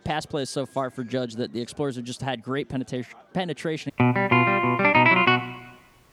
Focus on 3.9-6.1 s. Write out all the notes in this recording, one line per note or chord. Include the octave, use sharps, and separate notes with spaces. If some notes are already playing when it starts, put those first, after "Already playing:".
B2
G3
B2 F4
G3
B2
G3
D4
B2 D#4
E4
F#3
F4
B2 F#4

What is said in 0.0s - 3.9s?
pass plays so far for Judge that the Explorers have just had great penetration, penetration